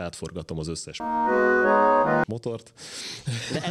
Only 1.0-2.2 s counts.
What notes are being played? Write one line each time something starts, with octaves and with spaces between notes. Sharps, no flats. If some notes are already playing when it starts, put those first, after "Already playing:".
Already playing: A#3 D#4
G#3 B3 F#4 B4 D#5
G#3 B3 D#4 G#4 C#5
D#3 A#3 F4 B4 D#5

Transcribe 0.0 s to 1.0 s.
átforgatom az összes